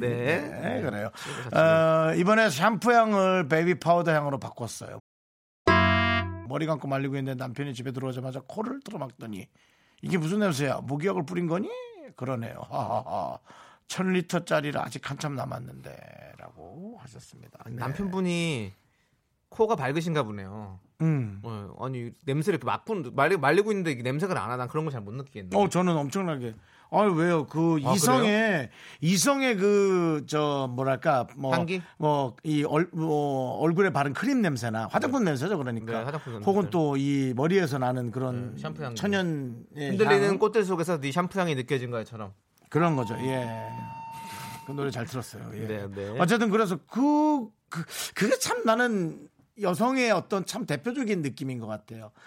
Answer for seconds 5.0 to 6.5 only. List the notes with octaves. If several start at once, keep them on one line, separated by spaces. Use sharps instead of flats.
F#2 A#3 E4 F#4